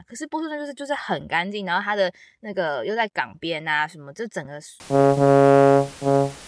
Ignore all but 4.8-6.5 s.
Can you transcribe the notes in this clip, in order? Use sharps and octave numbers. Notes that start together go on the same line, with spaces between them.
C#3
C#3
C#3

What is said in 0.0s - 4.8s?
嗯、可是波士顿就是就是很干净，然后它的那个又在港边啊，什么就整个